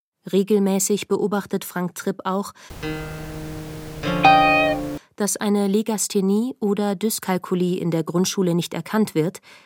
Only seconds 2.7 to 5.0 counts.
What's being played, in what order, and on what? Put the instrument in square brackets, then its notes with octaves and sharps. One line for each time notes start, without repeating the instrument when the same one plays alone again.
[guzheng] D#3
D3 F3 C#4
[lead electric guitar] D#5 [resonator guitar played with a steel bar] G5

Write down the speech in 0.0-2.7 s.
Regelmäßig beobachtet Frank Tripp auch,